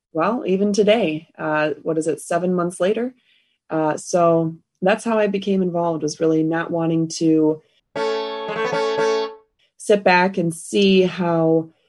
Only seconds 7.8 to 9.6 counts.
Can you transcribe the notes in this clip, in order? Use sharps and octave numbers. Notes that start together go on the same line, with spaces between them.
A3 C#4
G#3
A3
B3
A3 C#4
A3 C#4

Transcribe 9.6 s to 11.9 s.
sit back and see how,